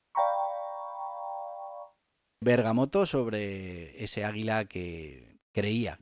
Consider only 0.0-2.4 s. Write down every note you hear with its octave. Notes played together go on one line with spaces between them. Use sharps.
D5 F5 G5 A#5 B5 C#6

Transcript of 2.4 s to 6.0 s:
Bergamoto sobre ese águila que creía